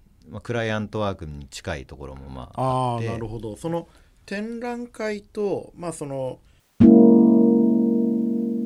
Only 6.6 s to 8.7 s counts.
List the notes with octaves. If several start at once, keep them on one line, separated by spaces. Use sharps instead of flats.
G#3 A#3 C#4 E4